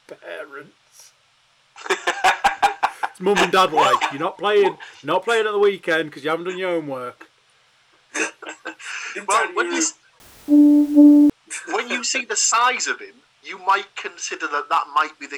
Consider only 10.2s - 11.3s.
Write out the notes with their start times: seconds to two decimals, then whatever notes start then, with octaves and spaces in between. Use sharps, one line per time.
10.50 D4
10.96 D4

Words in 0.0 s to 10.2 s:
his parents. It's mum and dad like you're not playing, not playing at the weekend because you haven't done your homework. Well, when you